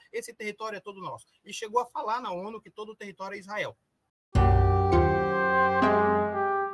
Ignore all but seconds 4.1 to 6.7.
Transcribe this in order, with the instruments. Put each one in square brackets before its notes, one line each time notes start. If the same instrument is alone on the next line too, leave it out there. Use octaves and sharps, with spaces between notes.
[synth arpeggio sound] B1 A#2 [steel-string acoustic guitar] F#2 [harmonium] G4
[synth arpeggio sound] D#2 F4 C#7 [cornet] C5
[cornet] G#3 [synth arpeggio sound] C4 E5
[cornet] G4